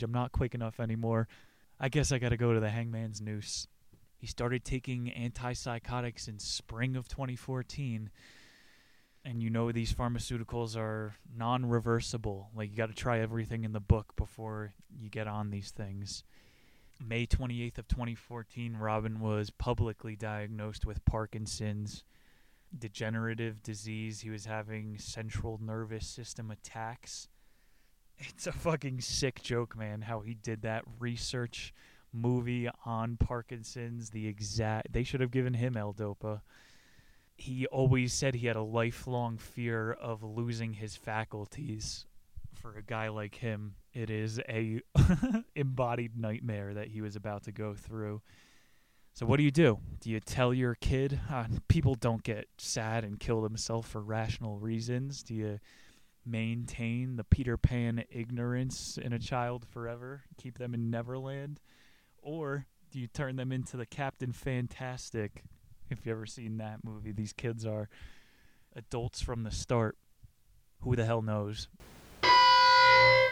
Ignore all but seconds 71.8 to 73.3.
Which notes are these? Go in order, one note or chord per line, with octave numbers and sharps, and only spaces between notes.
C5 B5